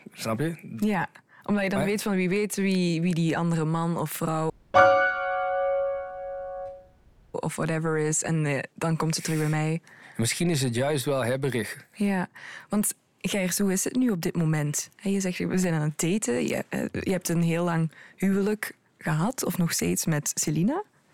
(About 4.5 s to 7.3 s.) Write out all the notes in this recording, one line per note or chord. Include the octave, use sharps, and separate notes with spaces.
C#5 F#5 D6 F6 F#6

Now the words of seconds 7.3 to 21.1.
of whatever is. En eh, dan komt ze terug bij mij. Misschien is het juist wel hebberig. Ja, want Gers, hoe is het nu op dit moment? Je zegt, we zijn aan het daten. Je, eh, je hebt een heel lang huwelijk gehad, of nog steeds met Celina.